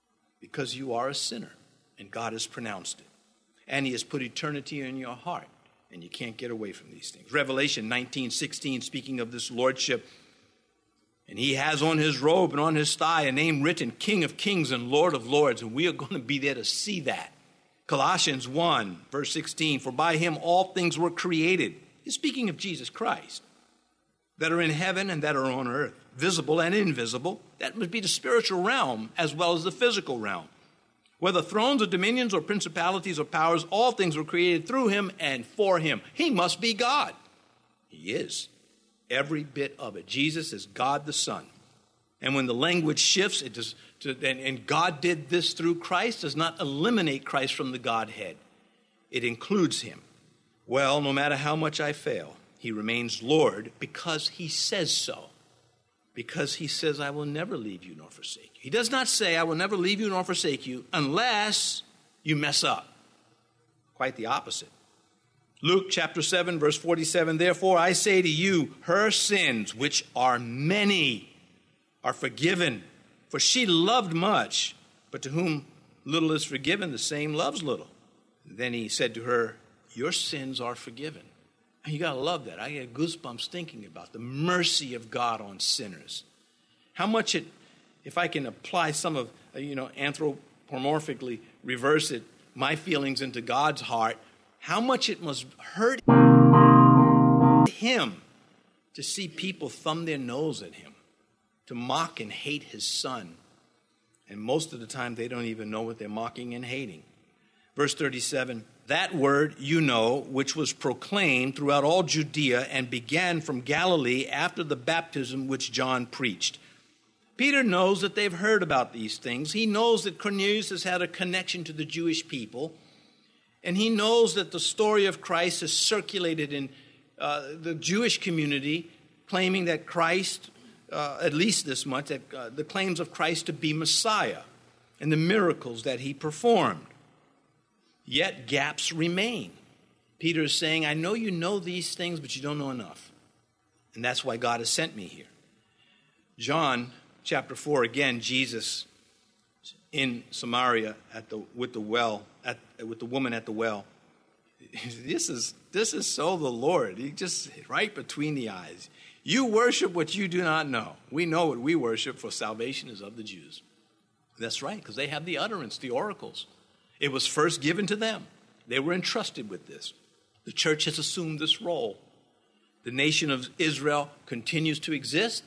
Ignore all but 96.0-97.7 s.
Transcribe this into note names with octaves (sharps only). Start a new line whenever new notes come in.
C3 D#3 A#3
C3 D#3 A#3
C3 D#3 A#3
C3 D#3 A#3